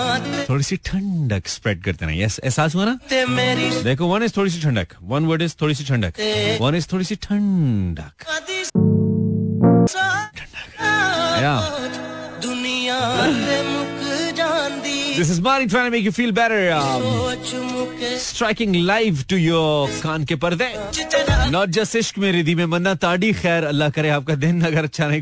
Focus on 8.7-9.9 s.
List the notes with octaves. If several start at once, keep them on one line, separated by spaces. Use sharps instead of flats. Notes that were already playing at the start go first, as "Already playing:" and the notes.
G#2 D#3 F#3 A3
A#2 F3 A#3 C#4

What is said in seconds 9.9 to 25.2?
ठंडक। दुनिया This is Mari trying to make you feel better. Um, striking live to your कान के पर्दे. Not just इश्क में में मन्ना ताड़ी खैर अल्लाह करे आपका दिन अगर अच्छा नहीं